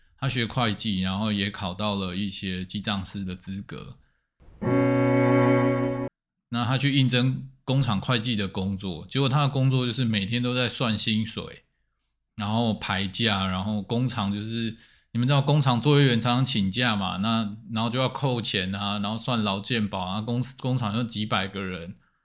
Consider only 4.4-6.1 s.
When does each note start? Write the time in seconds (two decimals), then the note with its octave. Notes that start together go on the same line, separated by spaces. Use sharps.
4.63 B2 C#4